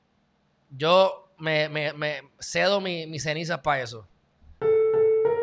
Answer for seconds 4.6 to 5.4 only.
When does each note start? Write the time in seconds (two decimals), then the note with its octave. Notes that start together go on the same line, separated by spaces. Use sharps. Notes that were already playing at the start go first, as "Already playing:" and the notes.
4.62 A4
4.94 A4
5.25 A#4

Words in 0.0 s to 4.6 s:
yo me, cedo mis cenizas para eso.